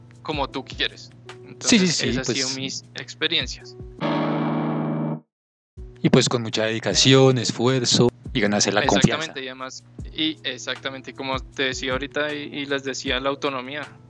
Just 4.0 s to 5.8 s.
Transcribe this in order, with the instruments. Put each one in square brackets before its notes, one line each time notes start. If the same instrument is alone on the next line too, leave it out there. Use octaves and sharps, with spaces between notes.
[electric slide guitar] D#3 G#3 A#3 D4 E4 C#5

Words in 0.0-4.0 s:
como tú quieres. Sí, sí, sí, esas han sido pues- mis experiencias.